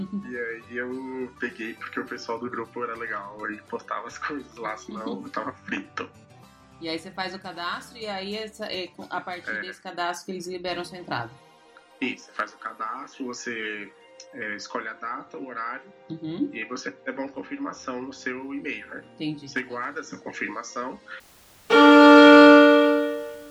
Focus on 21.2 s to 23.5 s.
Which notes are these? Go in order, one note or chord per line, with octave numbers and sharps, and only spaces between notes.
D4 A#4